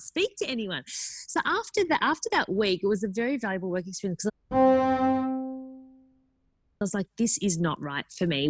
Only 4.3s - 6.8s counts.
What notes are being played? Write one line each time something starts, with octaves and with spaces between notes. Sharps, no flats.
C4